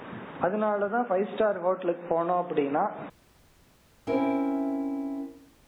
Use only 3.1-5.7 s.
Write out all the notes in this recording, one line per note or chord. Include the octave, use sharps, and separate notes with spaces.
C4 C#4 E4 A#4